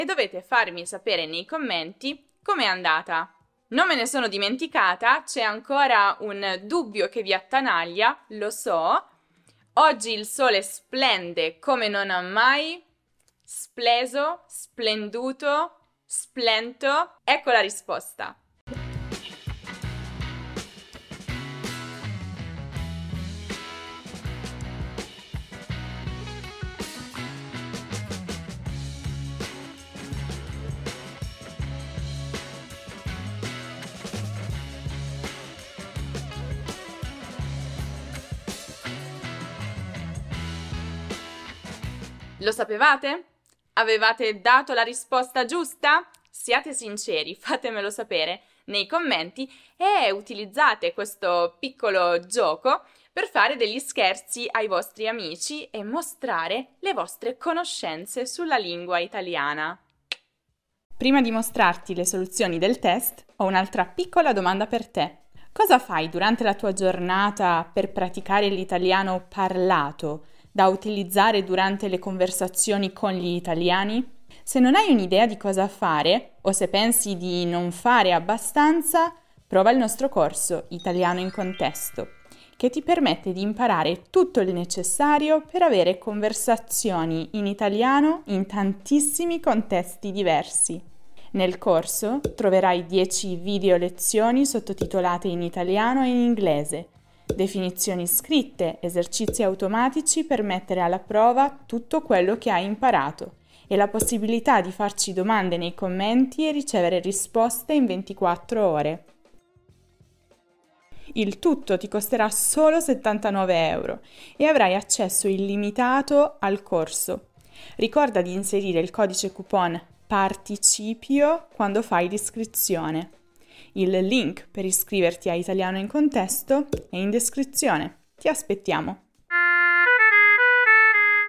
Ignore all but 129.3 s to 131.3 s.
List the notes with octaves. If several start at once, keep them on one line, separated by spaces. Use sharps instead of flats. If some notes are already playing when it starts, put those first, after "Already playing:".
Already playing: F4
B4
A4
G#4
B4
A4
G#4